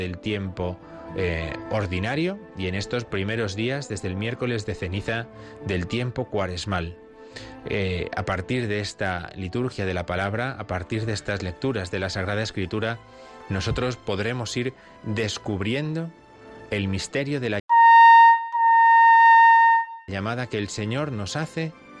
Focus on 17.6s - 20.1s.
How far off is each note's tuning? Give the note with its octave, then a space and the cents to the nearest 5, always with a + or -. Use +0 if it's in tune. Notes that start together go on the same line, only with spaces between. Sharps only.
A#5 -20
A#5 -30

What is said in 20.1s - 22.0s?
llamada que el Señor nos hace